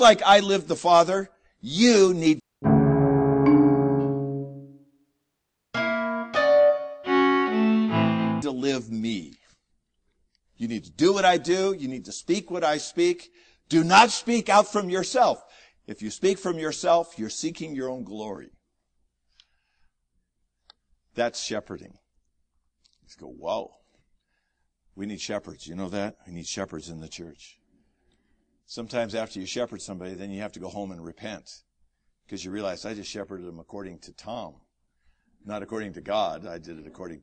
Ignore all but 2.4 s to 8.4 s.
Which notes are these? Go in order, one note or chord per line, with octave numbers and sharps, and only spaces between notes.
A1 D2 A2 C#3
D4
A#3 E4
C#4 D5 D#5 F#5
C#4 F#4
A3
A2 E3 C4